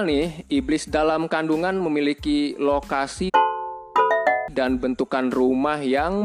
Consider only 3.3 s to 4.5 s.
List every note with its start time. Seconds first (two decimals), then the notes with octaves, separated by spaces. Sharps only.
3.34 F#4 A4 C5 A5 C6
3.96 F#4 A4 C5 B5 D#6
4.11 E5
4.27 D#5 F#5